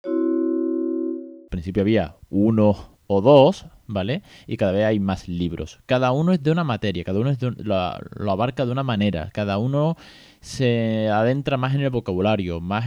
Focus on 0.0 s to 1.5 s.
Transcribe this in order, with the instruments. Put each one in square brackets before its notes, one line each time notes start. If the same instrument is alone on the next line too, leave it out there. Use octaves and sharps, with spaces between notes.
[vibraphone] C4 E4 F#4 C#5